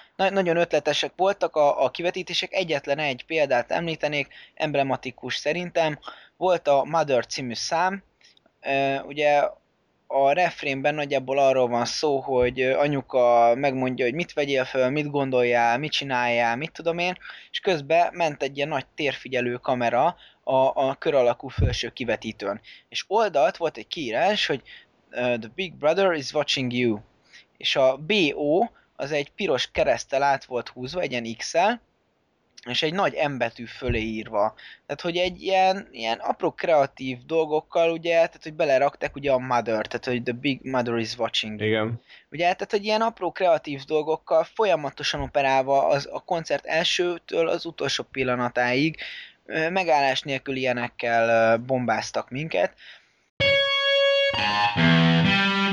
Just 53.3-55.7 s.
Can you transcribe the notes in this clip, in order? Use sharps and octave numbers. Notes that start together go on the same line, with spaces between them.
C#5
G#5 A#5
E2
G3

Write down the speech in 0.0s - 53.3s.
na- nagyon ötletesek voltak a, a kivetítések. Egyetlen egy példát említenék, emblematikus szerintem. Volt a Mother című szám, ugye a refrénben nagyjából arról van szó, hogy anyuka megmondja, hogy mit vegyél föl, mit gondoljál, mit csináljál, mit tudom én, és közben ment egy ilyen nagy térfigyelő kamera a, a kör alakú felső kivetítőn. És oldalt volt egy kiírás, hogy The Big Brother is watching you. És a BO az egy piros keresztel át volt húzva, egy ilyen X-el, és egy nagy embetű fölé írva. Tehát, hogy egy ilyen, ilyen apró kreatív dolgokkal, ugye, tehát, hogy belerakták ugye a mother, tehát, hogy the big mother is watching. Igen. Ugye, tehát, hogy ilyen apró kreatív dolgokkal folyamatosan operálva az, a koncert elsőtől az utolsó pillanatáig megállás nélkül ilyenekkel bombáztak minket,